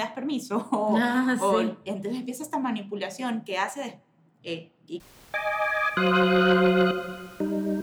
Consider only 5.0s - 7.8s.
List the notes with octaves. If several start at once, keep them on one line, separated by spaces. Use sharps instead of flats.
D#5 G#5 D6
F#3 C5 F5 D#6 F#6
G3 D#4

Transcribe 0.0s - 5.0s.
das permiso, o, ah, entonces empieza esta manipulación que hace, eh, y